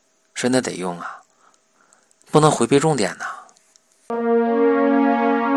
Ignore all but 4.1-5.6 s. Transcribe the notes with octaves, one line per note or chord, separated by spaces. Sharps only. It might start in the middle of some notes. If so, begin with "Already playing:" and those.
Already playing: A#3
C#4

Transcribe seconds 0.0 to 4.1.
所以那得用啊，不能回避重点呐。